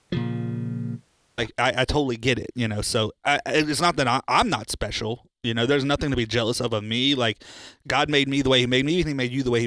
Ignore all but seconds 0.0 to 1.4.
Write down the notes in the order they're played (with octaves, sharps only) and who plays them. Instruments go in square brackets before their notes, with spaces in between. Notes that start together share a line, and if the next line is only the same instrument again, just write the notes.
[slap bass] A#2 C#3 F3